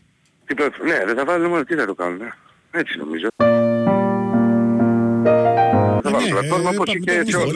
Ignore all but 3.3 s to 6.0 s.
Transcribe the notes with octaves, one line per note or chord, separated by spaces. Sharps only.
A#2 D5
G3
A#2
A#2
A#3 D#5
F5
G5
G#2